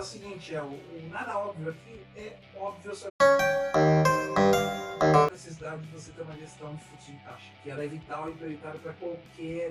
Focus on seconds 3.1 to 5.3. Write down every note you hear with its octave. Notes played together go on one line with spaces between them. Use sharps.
C#4
G5
D#2
C5
G2
F5
D#2
D3